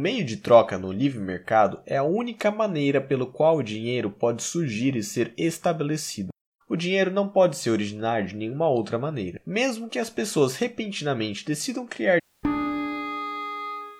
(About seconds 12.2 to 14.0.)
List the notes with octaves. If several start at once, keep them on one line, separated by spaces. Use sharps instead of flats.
D4 G#4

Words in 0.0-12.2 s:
meio de troca no livre mercado, é a única maneira pelo qual o dinheiro pode surgir e ser estabelecido. O dinheiro não pode se originar de nenhuma outra maneira. Mesmo que as pessoas repentinamente decidam criar